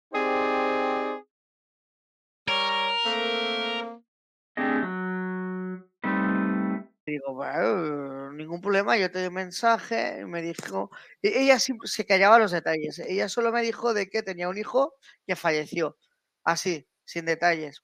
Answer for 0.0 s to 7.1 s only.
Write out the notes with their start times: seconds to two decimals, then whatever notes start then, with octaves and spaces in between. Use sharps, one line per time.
0.13 C4 D#4 G4 G#4 C5 D5
2.48 G3 A#4 C#5
3.05 A3 A#3 C4
4.57 A3 C4 D4 G4 G#4 D#5
4.83 F#3
6.04 G3 A3 C4 D#4 B4